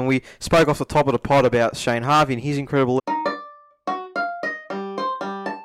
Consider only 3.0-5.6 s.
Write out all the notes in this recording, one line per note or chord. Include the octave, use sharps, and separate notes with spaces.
D#4
D5
F#4
F5
D#5
G3
C5
G3
A5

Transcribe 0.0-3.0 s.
And we spoke off the top of the pod about Shane Harvey and his incredible